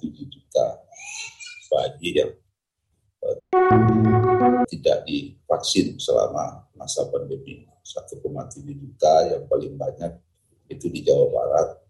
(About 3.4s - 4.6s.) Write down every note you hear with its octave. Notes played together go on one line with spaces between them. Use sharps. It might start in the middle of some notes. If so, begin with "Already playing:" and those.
F#4
A2
A2
F#4
F#4
B3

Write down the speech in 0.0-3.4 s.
juta bayi yang uh,